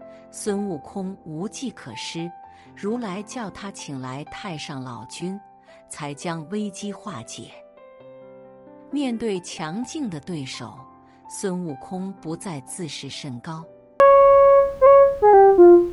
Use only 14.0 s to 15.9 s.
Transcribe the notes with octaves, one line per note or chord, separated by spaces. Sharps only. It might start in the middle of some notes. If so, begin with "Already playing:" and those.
Already playing: C#5
C5
C#5
G#4
G4
F4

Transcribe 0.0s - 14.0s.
孙悟空无计可施，如来叫他请来太上老君，才将危机化解。面对强劲的对手，孙悟空不再自视甚高，